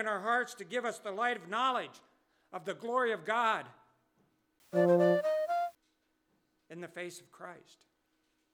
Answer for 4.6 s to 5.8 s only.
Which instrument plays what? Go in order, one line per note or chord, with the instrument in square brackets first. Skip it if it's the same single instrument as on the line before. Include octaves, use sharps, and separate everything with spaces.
[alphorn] F3 [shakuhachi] D5
[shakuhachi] C5
D5
D#5
F5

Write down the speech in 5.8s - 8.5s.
in the face of Christ.